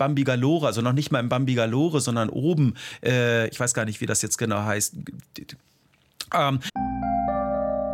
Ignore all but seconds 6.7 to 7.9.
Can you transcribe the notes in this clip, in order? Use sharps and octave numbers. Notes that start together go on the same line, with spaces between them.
B1 B2 G#3 C4 G5
F5
D5
D#5